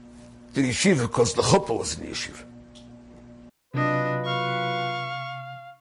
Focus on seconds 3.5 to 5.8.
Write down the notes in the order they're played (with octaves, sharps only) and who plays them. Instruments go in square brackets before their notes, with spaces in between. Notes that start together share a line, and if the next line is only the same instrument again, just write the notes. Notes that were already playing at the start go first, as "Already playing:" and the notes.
[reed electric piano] C3 [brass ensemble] F#3 F4 B4 [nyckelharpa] D4 D#5
[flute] F5 [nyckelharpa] C#6